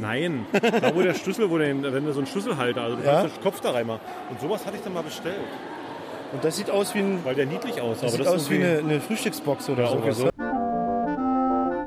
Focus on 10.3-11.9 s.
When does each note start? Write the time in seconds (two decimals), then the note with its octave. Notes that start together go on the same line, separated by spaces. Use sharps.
10.38 D3 F3 A#3 D4
10.50 C4
10.53 G2 A#3
10.70 D3 F3
10.85 G2
11.01 D3 F3
11.07 D4
11.17 A#2 C4
11.33 F3
11.48 A#2
11.65 F3
11.70 D4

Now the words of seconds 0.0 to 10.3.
Nein, da wo der Schlüssel, wo den, wenn du so einen Schlüsselhalter, also du Ja. kannst den Kopf da reinmachen. Und sowas hatte ich dann mal bestellt, Und das sieht aus wie, ein, weil der niedlich aussah. das aber sieht das aus wie eine, eine Frühstücksbox oder ja, sowas. ne?